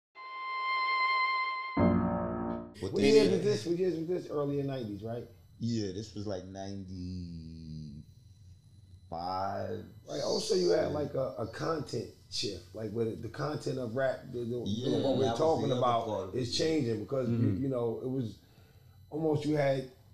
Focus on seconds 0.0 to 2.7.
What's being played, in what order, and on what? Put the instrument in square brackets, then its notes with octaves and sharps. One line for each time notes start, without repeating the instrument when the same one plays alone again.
[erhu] C6
[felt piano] A#1 F#2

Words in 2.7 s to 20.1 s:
What What they years did- was this? What years was this? Early in nineties, right? Yeah, this was like ninety five. Right. Also, you had like a, a content shift, like with the content of rap. The, the, Yeah, what that we're talking about is changing because you, mm-hmm. you know it was almost you had